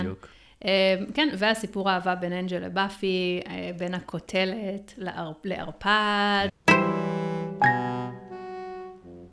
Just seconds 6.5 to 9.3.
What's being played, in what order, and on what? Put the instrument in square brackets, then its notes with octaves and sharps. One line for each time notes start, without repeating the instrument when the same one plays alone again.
[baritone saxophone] E3 [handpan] F#3 G3 G4 [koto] E4 C5
[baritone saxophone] B2 [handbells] G#5 G#6 A#6
[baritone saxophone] F#4
F2